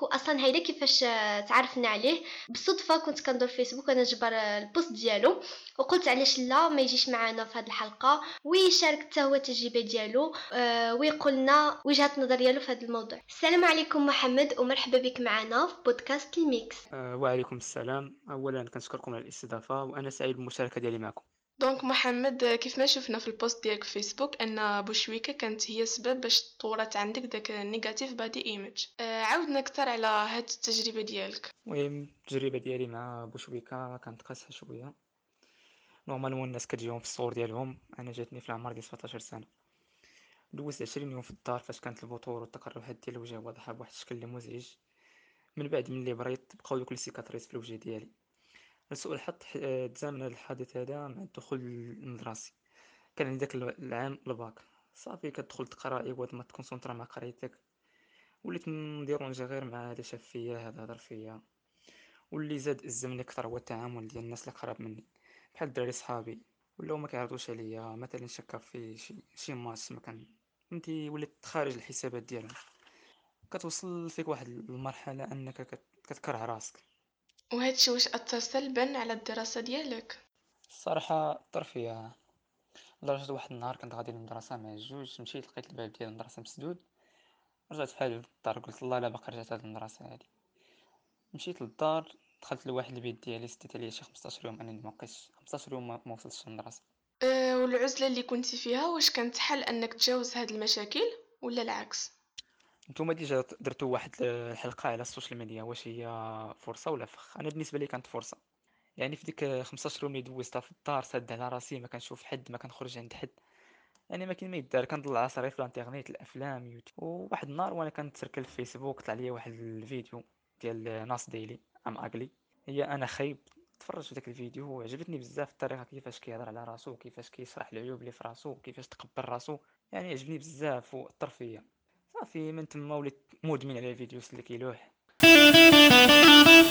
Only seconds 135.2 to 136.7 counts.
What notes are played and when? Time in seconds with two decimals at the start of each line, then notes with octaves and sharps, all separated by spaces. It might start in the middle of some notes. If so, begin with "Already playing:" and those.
135.23 E4
135.35 D4
135.54 E4
135.73 D4
135.90 B3
136.09 D4
136.23 E4
136.28 D4
136.46 E4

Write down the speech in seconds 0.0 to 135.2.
واصلا هيدا كيفاش آه، تعرفنا عليه. بالصدفه كنت كندور فيسبوك وأنا نجبر آه، ال post ديالو. وقلت علاش لا ما يجيش معنا في هذه الحلقة. ويشارك حتى هو التجربة ديالو. ويقول لنا وجهة النظر ديالو في هذا الموضوع. السلام عليكم محمد ومرحبا بك معنا في بودكاست الميكس. وعليكم السلام. اولا كنشكركم على الاستضافة وأنا سعيد بالمشاركة ديالي معكم. donc محمد كيف ما شفنا في ال post ديالك في فيسبوك أن بوشويكا كانت هي السبب باش طورت عندك داك ال negative body image آه عاودنا أكثر على هاد التجربة ديالك. المهم التجربة ديالي مع بوشويكا كانت قاسيه شوية. normalement الناس كتجيهم في الصغر ديالهم. أنا جاتني في العمر ديال 17 سنة. دوزت 20 يوم في الدار فاش كانت البثور والتقرحات ديال الوجه واضحه بواحد الشكل اللي مزعج من بعد ملي بريت بقاو دوك les cicatrices في الوجه ديالي. لسوء الحظ تزامن هذا الحادث هذا مع الدخول المدرسي. كان عندي داك العام الباك. صافي كتدخل تقرا ايوا ما تكونسونطرا مع قرايتك. وليت نديرونجي غير مع هذا شاف فيا هذا هضر فيا. واللي زاد الزمني أكثر هو التعامل ديال الناس اللي قراب مني. بحال الدراري صحابي. ولاو ما كيعرضوش عليا مثلا شكا في شي شي ماتش ما كان فهمتي وليت خارج الحسابات ديالهم كتوصل فيك واحد المرحلة أنك كتكره راسك. وهادشي واش أثر سلبا على الدراسة ديالك؟ الصراحة الترفيه لدرجة واحد النهار كنت غادي للمدرسة مع الجوج مشيت لقيت الباب ديال المدرسة مسدود. رجعت بحالي للدار قلت الله لا باقي رجعت هاد المدرسة هادي. مشيت للدار دخلت لواحد البيت ديالي سديت عليا شي خمسطاش يوم انني مبقيتش خمسطاش يوم ما وصلتش للمدرسة. أه والعزلة اللي كنتي فيها واش كانت حل أنك تجاوز هاد المشاكل ولا العكس؟ نتوما déjà درتو واحد الحلقة على ال social media واش هي فرصة ولا فخ؟ أنا بالنسبة لي كانت فرصة. يعني في ديك 15 يوم اللي دوزتها في الدار ساد على راسي ما كنشوف حد ما كنخرج عند حد. يعني ما كاين ما يدار كنضل عصري في الانترنيت الأفلام يوتيوب. وواحد النهار وأنا كنتركل في فيسبوك طلع لي واحد الفيديو ديال ناس ديلي I'm ugly هي أنا خايب. تفرجت في داك الفيديو وعجبتني بزاف الطريقة كيفاش كيهضر على راسو كيفاش كيشرح العيوب اللي في راسو كيفاش تقبل راسو. يعني عجبني بزاف والطرفيه صافي من تما وليت مدمن على ال videos اللي كيلوح.